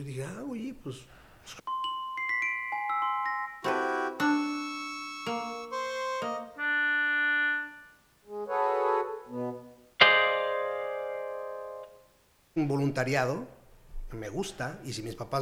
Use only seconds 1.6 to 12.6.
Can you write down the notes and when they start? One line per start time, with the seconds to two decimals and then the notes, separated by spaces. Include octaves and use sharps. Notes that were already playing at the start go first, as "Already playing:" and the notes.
1.67 C6
1.84 F#7
2.17 C7
2.29 B6
2.42 D7
2.72 G#5
2.90 E6
3.02 C6
3.26 A#6
3.64 C4 E4 F#4 G4 A4 B4
4.20 D4 C#6 E6
5.26 A#3
5.72 C5 C6 C#6
6.22 A#3 D#5
6.58 D4
8.25 G#3
8.48 F#4 G#4 A4 B4 C#5
9.28 B2 B3
10.01 G#4 C5 D5 D#5 F5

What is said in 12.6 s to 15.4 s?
un voluntariado, me gusta, y si mis papás